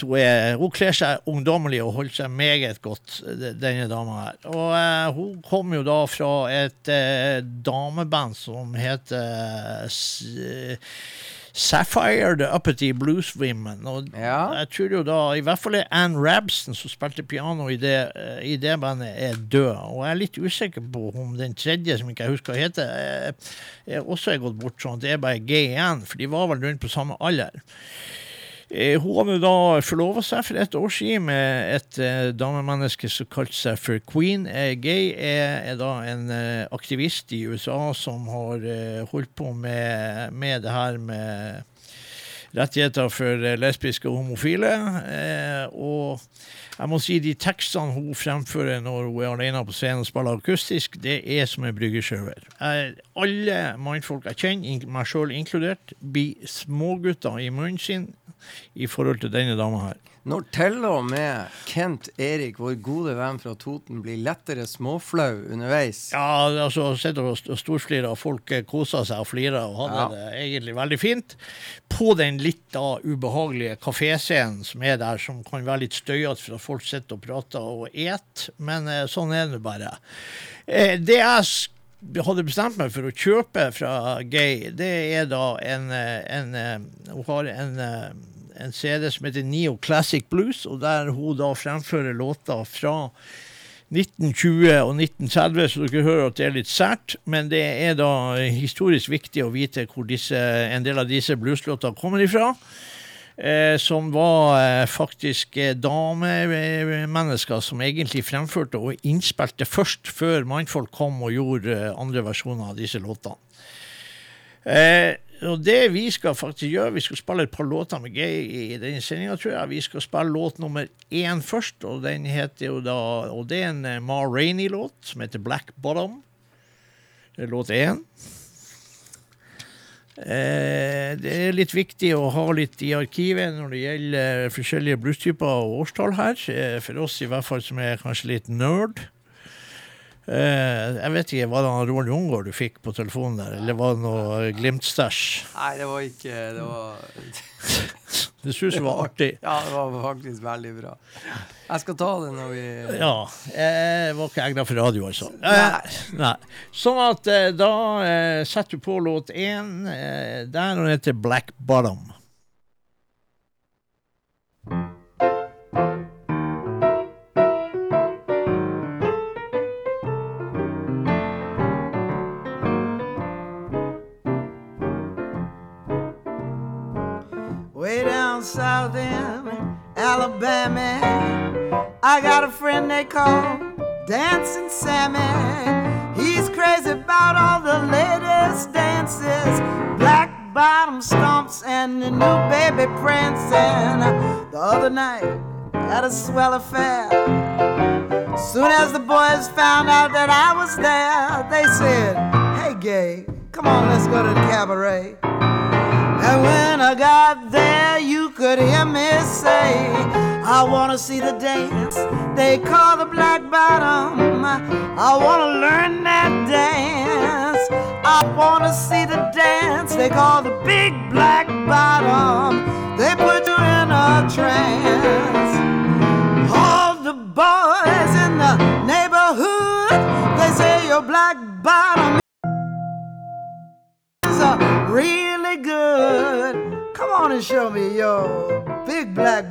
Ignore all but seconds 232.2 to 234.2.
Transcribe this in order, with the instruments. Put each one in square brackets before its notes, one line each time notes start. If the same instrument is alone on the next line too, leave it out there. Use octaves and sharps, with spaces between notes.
[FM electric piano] B2 E3 F5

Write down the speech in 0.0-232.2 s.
hun er Hun kler seg ungdommelig og holder seg meget godt, denne dama her. Og eh, hun kom jo da fra et eh, dameband som heter S Sapphire The Uppity Blues Women. Og Ja. jeg tror jo da, i hvert fall er Ann Rabson, som spilte piano i det, eh, i det bandet, er død. Og jeg er litt usikker på om den tredje, som ikke jeg husker hva heter, er, er også er gått bort. sånn det er bare gay igjen, for de var vel rundt på samme alder. Eh, Hun hadde da forlova seg for et år siden med et eh, damemenneske som kalte seg for Queen. Eh, Gay er, da en aktivist i USA som har holdt på med, med det her med rettigheter for eh, lesbiske og homofile. Eh, og jeg må si de tekstene hun fremfører når hun er alene på scenen og spiller akustisk, det er som en bryggesjauer. Eh, Alle mannfolk jeg kjenner, meg sjøl inkludert, blir smågutter i munnen sin i forhold til denne dama her. Når til og med Kent Erik, vår gode venn fra Toten, blir lettere småflau underveis. Ja, altså sitter og storflirer, og folk eh, koser seg og flirer og hadde Ja. det egentlig veldig fint. På den litt da ubehagelige kaféscenen som er der, som kan være litt støyete for at folk sitter og prater og et, men eh, sånn er det bare. Eh, det jeg hadde bestemt meg for å kjøpe fra Gay, det er da en, eh, en eh, Hun har en eh, en CD som heter Neo Classic Blues, og der hun da fremfører låter fra 1920 og 1930, så dere hører at det er litt sært. Men det er da historisk viktig å vite hvor disse, en del av disse blueslåtene kommer ifra. eh, som var eh, faktisk eh, damemennesker som egentlig fremførte og innspilte først, før mannfolk kom og gjorde eh, andre versjoner av disse låtene. Eh, og det vi skal faktisk gjøre, vi skal spille et par låter med Geir i denne sendinga, tror jeg. Vi skal spille låt nummer én først, og den heter jo da Og det er en eh, Ma Rainey-låt som heter Black Bottom. Det er låt én. Eh, det er litt viktig å ha litt i arkivet når det gjelder forskjellige blusstyper og årstall her. Eh, for oss i hvert fall som er kanskje litt nerd. Eh, jeg vet ikke, Var det han Roald Jungård du fikk på telefonen der, eller var det noe Glimt-stæsj? Nei, det var ikke Det var, Det syns jeg var artig. ja, det var faktisk veldig bra. Jeg skal ta det når vi Ja. Jeg var ikke egna for radio, altså. Nei. nei. Sånn at eh, da eh, setter du på låt én. Eh, der og den heter Black Bottom. Way Alabama, I got a friend they call Dancing Sammy. He's crazy about all the latest dances, black bottom stomps, and the new baby prancing. The other night, at a swell affair, soon as the boys found out that I was there, they said, Hey, gay, come on, let's go to the cabaret. And when I got there, you could hear me say, I wanna see the dance they call the black bottom. I wanna learn that dance. I wanna see the dance they call the big black bottom. They put you in a trance. All the boys in the neighborhood, they say your black bottom